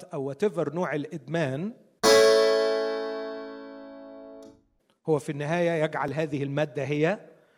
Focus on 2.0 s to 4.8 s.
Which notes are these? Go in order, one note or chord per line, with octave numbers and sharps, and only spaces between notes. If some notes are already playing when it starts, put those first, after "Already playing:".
A3 C#4 E4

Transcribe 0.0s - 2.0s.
أو وتفر نوع الإدمان